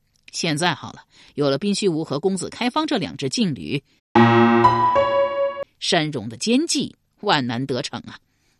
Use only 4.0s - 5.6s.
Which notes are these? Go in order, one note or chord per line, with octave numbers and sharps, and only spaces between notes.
A#2
B5
C#5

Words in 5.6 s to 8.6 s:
山戎的奸计万难得逞啊！